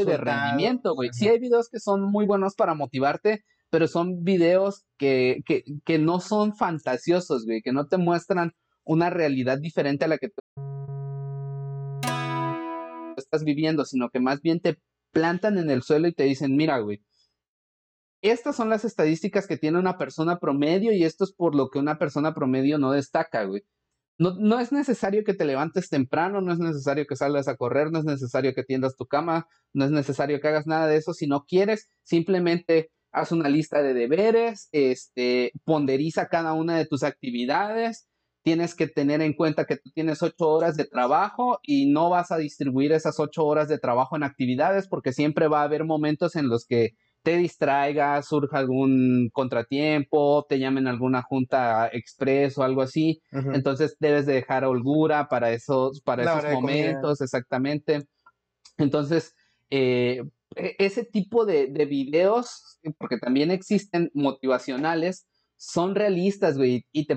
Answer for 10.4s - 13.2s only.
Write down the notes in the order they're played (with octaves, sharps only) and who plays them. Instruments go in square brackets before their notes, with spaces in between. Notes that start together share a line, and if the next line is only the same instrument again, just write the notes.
[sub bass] C#3
C#3
[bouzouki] B3 E4